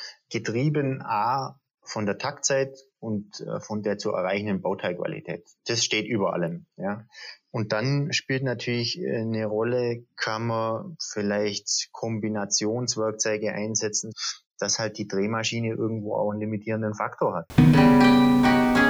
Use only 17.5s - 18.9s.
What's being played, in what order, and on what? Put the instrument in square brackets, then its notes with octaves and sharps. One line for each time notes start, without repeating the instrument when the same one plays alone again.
[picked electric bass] C2 D#3 B3
[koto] C#3 G3 [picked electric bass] B3
[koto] G4 G5
D#4 F#4 G4
C#4 G#4